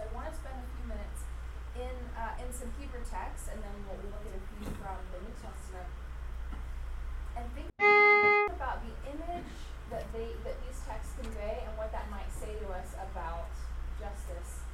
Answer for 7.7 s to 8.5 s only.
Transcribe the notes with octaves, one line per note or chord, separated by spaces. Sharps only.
G#4